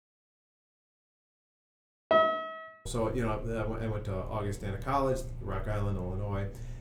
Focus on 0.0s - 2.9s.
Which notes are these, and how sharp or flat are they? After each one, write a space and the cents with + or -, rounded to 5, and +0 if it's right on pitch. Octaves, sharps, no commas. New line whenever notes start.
E5 -45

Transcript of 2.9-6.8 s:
So you know, I went, I went to Augustana College, Rock Island, Illinois,